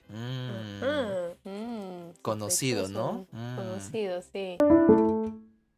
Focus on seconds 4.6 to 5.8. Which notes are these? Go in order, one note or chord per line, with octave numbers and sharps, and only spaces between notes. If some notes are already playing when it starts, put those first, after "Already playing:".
Already playing: D4
E4
A3